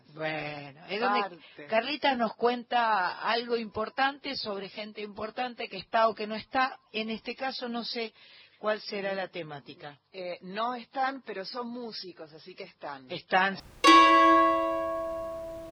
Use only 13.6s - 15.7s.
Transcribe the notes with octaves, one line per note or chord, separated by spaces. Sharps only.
E4 C#5